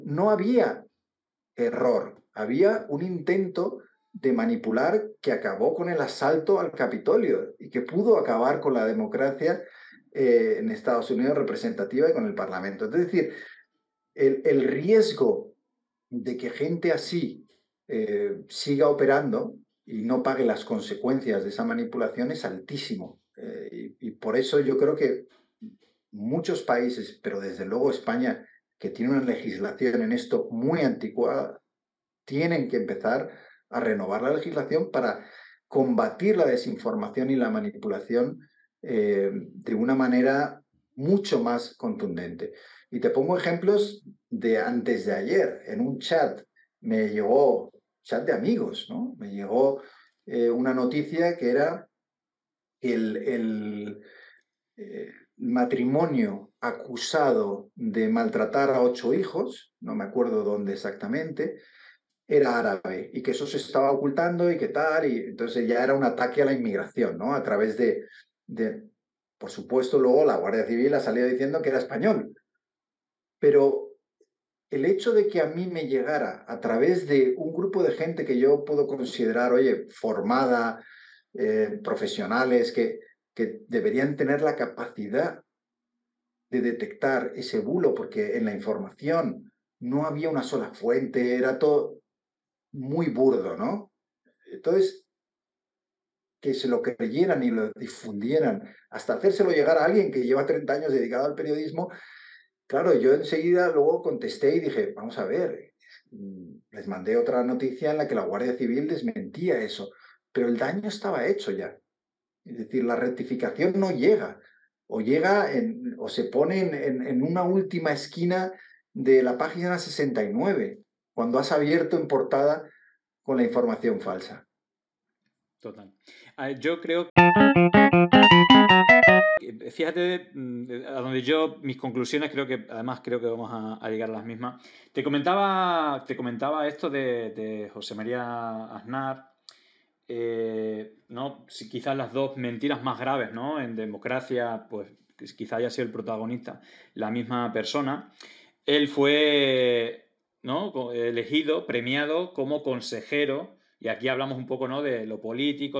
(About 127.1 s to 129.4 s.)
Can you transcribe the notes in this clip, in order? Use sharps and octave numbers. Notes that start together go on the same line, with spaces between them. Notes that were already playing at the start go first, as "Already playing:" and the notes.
F3 A5
G#3 C#4
F3
G#3 C#4
F3
G#3 C4
A#5
F3 B5
G#3 C4 B5
F#3 A#5
B3 E5
E5
F#3 D#5